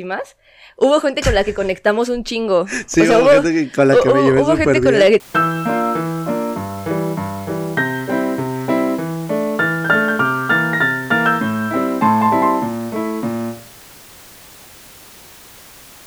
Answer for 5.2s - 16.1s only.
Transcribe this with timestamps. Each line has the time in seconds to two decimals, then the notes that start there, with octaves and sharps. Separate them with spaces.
5.34 E3 E6 G6
5.65 A#3 D4 F4
5.95 E3
6.26 A#3 D4 F4
6.56 G2
6.86 E3 G3
7.17 G2
7.47 E3 G3
7.77 C3 G6 A#6
8.08 G3 C4 E4
8.38 C3
8.68 G3 C4 E4
8.98 E3
9.29 A3 D4
9.59 E3 F6 A6
9.84 G6
9.89 A3 D4 F6 A6
10.08 G6
10.19 C3 D6 F6
10.49 E3 A#3 F6 A6
10.73 A#6
10.80 C3 F6 A6
11.10 E3 A#3 F6 A6
11.26 E6 G6
11.41 A2
11.71 G3 C4 E4
12.01 A2 A5 C6
12.21 A5 C6
12.32 G3 C4 E4
12.42 A5 C6
12.62 A#2
12.92 A3 E4
13.23 A#2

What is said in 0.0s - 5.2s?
y más, hubo gente con la que conectamos un chingo. Sí, hubo gente con la que me hubo- llevé Hubo súper gente con la que